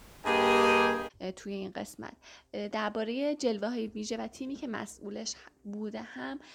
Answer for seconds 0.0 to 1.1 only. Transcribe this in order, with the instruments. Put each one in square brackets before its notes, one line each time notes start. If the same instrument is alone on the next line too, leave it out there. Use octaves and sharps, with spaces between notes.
[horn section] G2 A#3 G4 G#4 D#5 G#5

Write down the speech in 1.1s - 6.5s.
توی این قسمت درباره جلوه های ویژه و تیمی که مسئولش بوده هم